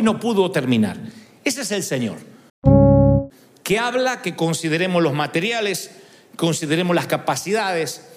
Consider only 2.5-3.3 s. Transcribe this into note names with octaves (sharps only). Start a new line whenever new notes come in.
C#2 G#2 G3 C#4